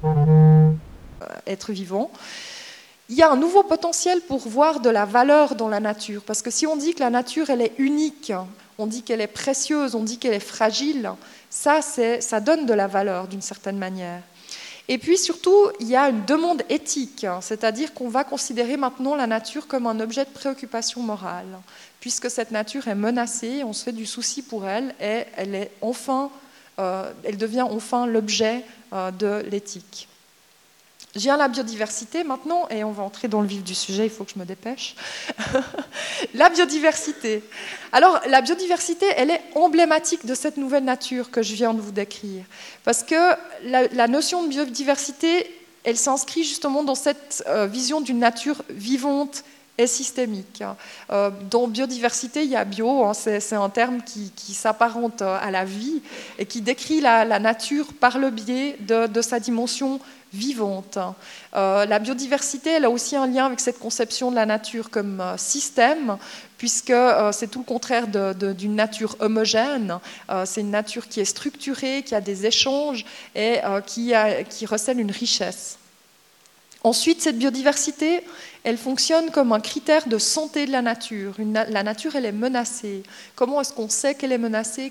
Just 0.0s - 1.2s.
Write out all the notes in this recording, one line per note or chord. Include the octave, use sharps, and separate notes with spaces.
D#3
D3
D#3